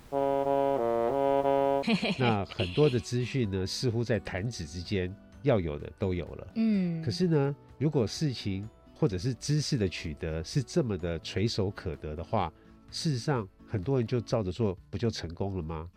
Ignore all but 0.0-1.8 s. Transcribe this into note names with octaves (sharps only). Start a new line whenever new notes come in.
C#3
C#3
A#2
C#3
C#3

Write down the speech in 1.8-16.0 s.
那很多的资讯呢，似乎在弹指之间要有的都有了。嗯，可是呢，如果事情或者是知识的取得是这么的垂手可得的话，事实上。很多人就照着做，不就成功了吗？